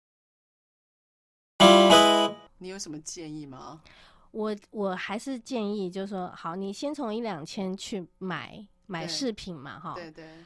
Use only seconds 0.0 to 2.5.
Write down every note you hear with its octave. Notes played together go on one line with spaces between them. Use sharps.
G3 E4 F4 G4
G#3 E4 B4 D#5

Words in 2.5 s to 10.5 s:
你有什么建议吗？我我还是建议，就是说，好，你先从一两千去买买饰品嘛，哈。对对。